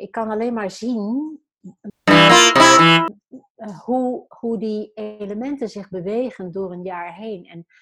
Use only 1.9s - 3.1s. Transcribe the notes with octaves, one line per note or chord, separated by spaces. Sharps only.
G2 E3
A#3 F4
C3 E4
E3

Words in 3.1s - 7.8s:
uh, hoe, hoe die elementen zich bewegen door een jaar heen en